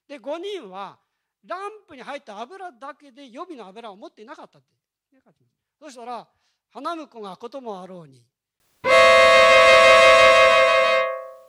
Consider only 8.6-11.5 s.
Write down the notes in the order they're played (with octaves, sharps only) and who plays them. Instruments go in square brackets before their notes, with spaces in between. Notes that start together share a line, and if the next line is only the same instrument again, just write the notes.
[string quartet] C5 C#5 D#5 E5